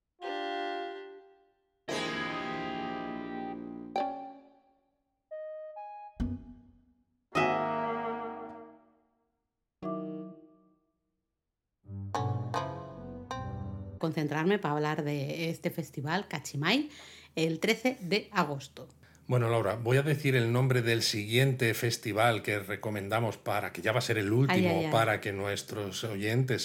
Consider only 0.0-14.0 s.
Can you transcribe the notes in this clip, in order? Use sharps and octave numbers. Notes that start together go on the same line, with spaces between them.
D4 F4 G4
A#1 G#3 C4 E4 G4 A#4 D#5
C#4 D5 G5
D#5
G#5
F#2 B3
G#1 A#3 F#4 D#5 E5 G#5
D#3 F#3 E4 E5 D6
G2
G#2 B2 D3 F3 C#4
F#2 C#3 E3 F3 E4
F#1 B3
B1 E2 G2 C4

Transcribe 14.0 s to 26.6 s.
concentrarme para hablar de este festival, Kachimai, el 13 de agosto. Bueno, Laura, voy a decir el nombre del siguiente festival que recomendamos para que ya va a ser el último, para que nuestros oyentes